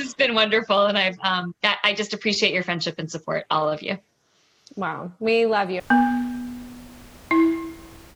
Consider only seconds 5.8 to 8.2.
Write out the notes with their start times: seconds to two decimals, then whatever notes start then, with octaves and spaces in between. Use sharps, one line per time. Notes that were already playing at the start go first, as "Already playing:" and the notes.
5.90 B3
7.31 E4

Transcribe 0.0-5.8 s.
has been wonderful, and I've um, I I just appreciate your friendship and support, all of you. Wow, we love you